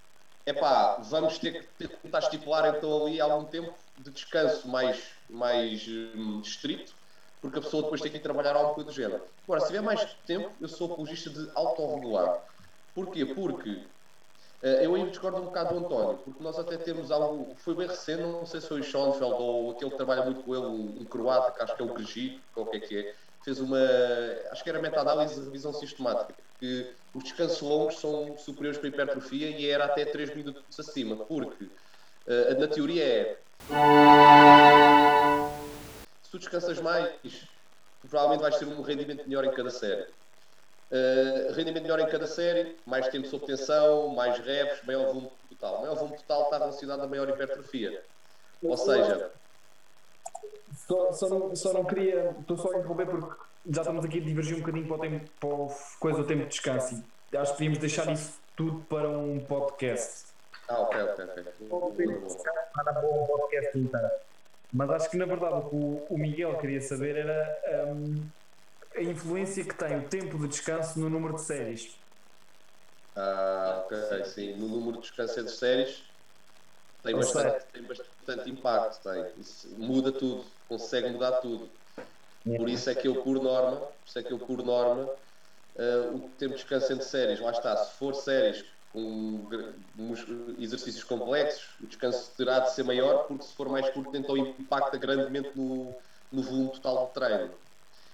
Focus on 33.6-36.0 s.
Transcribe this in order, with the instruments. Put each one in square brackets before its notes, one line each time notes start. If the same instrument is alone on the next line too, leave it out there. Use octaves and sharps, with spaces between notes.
[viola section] D3 F#5 A5 B5